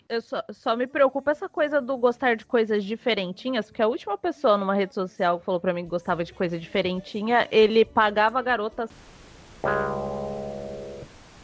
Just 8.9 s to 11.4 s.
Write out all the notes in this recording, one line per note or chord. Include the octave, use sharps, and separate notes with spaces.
C#2 G3 G#3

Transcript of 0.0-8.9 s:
só, só me preocupa essa coisa do gostar de coisas diferentinhas, porque a última pessoa numa rede social que falou pra mim que gostava de coisa diferentinha, ele pagava garotas